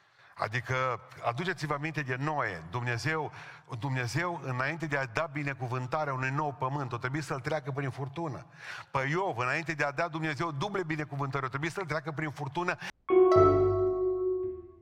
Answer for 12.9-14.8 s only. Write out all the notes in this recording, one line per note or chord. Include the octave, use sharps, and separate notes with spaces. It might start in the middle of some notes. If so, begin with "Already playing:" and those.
F4 F#4 C#6
G1 E5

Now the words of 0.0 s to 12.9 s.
Adică, aduceți-vă aminte de Noe. Dumnezeu, Dumnezeu, înainte de a da binecuvântarea unui nou pământ, o trebuie să-l treacă prin furtună. Pe Iov, înainte de a da Dumnezeu duble binecuvântări, o trebuie să-l treacă prin furtună,